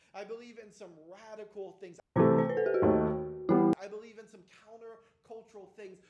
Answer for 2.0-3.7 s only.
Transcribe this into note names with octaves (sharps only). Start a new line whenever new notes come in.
C3 E3 A3 C5
C5
B4
A4
G4
F#4
D#2 D#3 A3
E3 G3 B3 E4